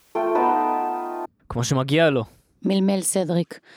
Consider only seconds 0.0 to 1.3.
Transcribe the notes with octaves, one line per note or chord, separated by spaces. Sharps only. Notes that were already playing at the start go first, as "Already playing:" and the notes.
A3 F4 G5
B3 D#4 B4 A5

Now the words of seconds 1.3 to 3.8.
כמו שמגיע לו. מלמל סדריק,